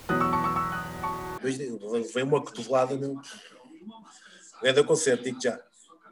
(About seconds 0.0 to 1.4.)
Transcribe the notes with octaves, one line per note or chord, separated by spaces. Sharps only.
E2 B2 F#3 D#6 F#6
C#6 E6
A5 C#6
C#6 E6
C#6 E6
D#6 F#6
A5 C#6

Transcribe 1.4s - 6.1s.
Dois, vem uma cotovelada, meu. Grande concerto, digo já.